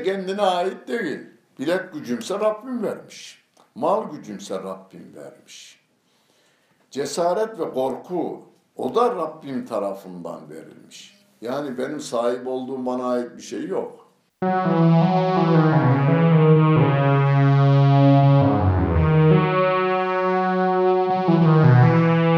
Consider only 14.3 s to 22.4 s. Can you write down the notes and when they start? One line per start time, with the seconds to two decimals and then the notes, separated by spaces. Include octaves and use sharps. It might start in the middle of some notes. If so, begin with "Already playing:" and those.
14.42 F#3
14.65 E3
15.02 F#3
15.37 E3
15.55 D#3
15.72 C#3
15.82 B2
15.91 C#3
16.08 E3
16.32 D#3
16.56 D#3
16.76 B2
16.80 C#3
18.23 C#3
18.42 G#2
18.60 F#2
18.78 E2
18.96 D#3
19.31 F#3
21.10 F#3
21.28 E3
21.41 E3
21.46 D#3
21.64 B2
21.82 E3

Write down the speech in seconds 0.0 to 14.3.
kendine ait değil. Bilek gücümse Rabbim vermiş. Mal gücümse Rabbim vermiş. Cesaret ve korku o da Rabbim tarafından verilmiş. Yani benim sahip olduğum bana ait bir şey yok.